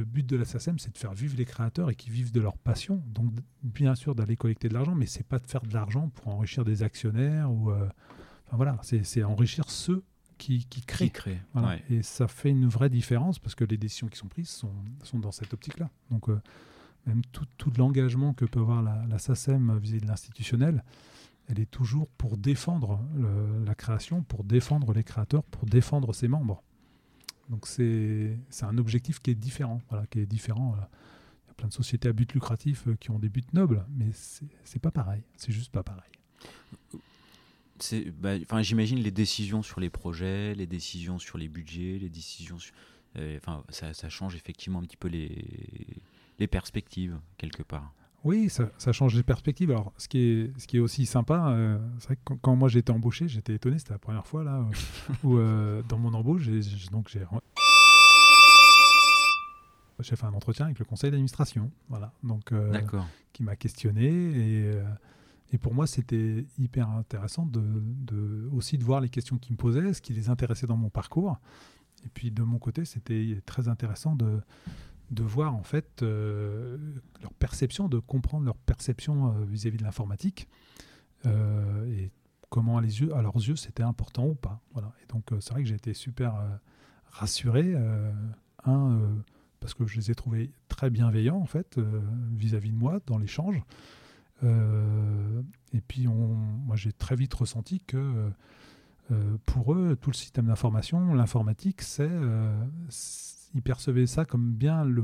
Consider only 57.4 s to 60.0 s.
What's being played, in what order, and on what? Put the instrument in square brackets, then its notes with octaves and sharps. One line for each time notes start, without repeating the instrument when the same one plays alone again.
[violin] D6 E7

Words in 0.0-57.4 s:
but de la SACEM, c'est de faire vivre les créateurs et qui vivent de leur passion. Donc, bien sûr, d'aller collecter de l'argent, mais c'est pas de faire de l'argent pour enrichir des actionnaires ou. Euh, enfin, voilà, c'est enrichir ceux qui, qui créent. Et ça fait une vraie différence parce que les décisions qui sont prises sont, sont dans cette optique-là. Donc, euh, même tout, tout l'engagement que peut avoir la, la SACEM vis-à-vis de l'institutionnel, elle est toujours pour défendre la création, pour défendre les créateurs, pour défendre ses membres. Donc c'est un objectif qui est différent. Voilà, qui est différent. Il y a plein de sociétés à but lucratif euh, qui ont des buts nobles, mais c'est pas pareil. C'est juste pas pareil. Bah, J'imagine les décisions sur les projets, les décisions sur les budgets, les décisions euh, enfin, ça, ça, change effectivement un petit peu les, les perspectives, quelque part. Oui, ça, change les perspectives. Alors, ce qui est, ce qui est aussi sympa, euh, c'est vrai que quand, moi j'étais embauché, j'étais étonné, c'était la première fois là où, euh, dans mon embauche, j'ai, donc j'ai,